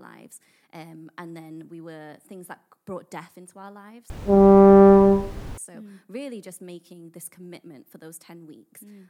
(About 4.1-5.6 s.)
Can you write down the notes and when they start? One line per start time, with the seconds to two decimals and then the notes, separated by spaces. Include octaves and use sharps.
4.28 G3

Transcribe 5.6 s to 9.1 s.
So mm. really just making this commitment for those ten weeks mm.